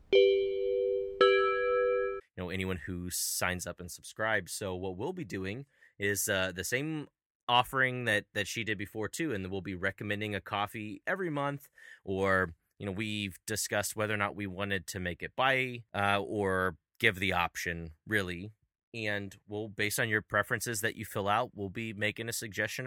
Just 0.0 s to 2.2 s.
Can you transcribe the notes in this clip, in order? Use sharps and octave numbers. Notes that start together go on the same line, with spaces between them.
G4 B4
G4 B4 E6 G#6 D7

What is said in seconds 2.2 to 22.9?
you know anyone who signs up and subscribes so what we'll be doing is uh, the same offering that that she did before too and we'll be recommending a coffee every month or you know, we've discussed whether or not we wanted to make it buy uh, or give the option, really. And we'll, based on your preferences that you fill out, we'll be making a suggestion